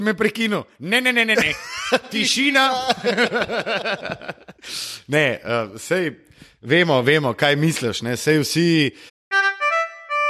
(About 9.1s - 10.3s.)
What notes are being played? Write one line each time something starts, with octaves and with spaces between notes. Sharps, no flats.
G4
G4
D5
E5
D5